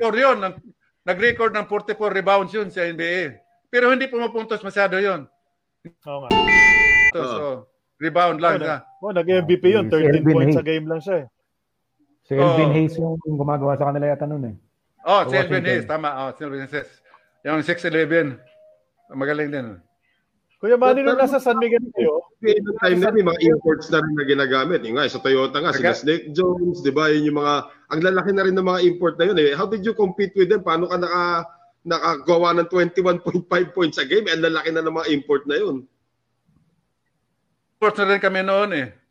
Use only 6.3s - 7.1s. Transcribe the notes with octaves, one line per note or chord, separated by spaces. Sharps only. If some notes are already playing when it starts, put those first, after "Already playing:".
A4 F7
B6 D7